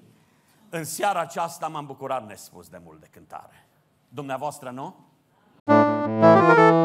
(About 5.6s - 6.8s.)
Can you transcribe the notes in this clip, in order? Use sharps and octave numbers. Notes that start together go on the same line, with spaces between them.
A2 D4
A2
A2
E3 E4
G4
E3 F4
A#4
E3 A4